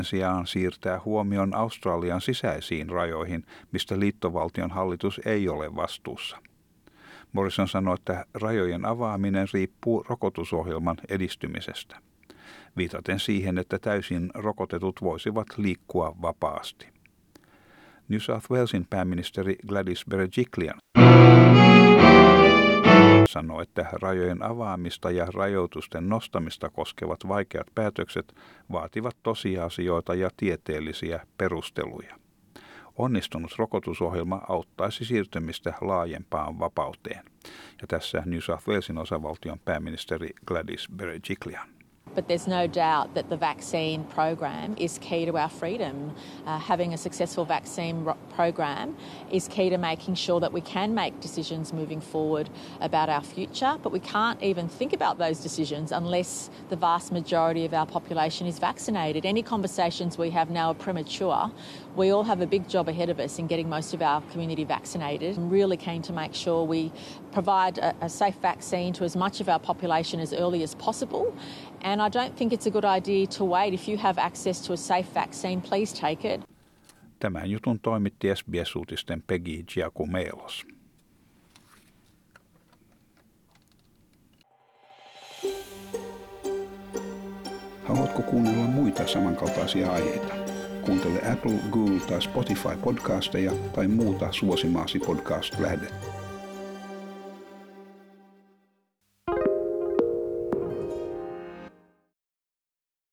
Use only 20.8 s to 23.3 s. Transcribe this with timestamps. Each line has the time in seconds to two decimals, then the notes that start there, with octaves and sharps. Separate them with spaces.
20.97 B2 D3 F3 D4 E4
21.55 F#3 A#3 G#4
21.96 D#2 E3 F#3 G4 C5
22.41 G#3 D5
22.84 G#2 E3 F#3 A4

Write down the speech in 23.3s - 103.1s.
sanoi, että rajojen avaamista ja rajoitusten nostamista koskevat vaikeat päätökset vaativat tosiasioita ja tieteellisiä perusteluja. Onnistunut rokotusohjelma auttaisi siirtymistä laajempaan vapauteen. Ja tässä New South Walesin osavaltion pääministeri Gladys Berejiklian. But there's no doubt that the vaccine program is key to our freedom. Uh, having a successful vaccine ro- program is key to making sure that we can make decisions moving forward about our future. But we can't even think about those decisions unless the vast majority of our population is vaccinated. Any conversations we have now are premature. We all have a big job ahead of us in getting most of our community vaccinated. I'm really keen to make sure we provide a, a safe vaccine to as much of our population as early as possible. And I don't think it's a good idea to wait. If you have access to a safe vaccine, please take it. Tämän jutun toimitti SBS-uutisten Peggy Giacomelos. Haluatko kuunnella muita samankaltaisia aiheita? Kuuntele Apple, Google tai Spotify podcasteja tai muuta suosimaasi podcast-lähdettä.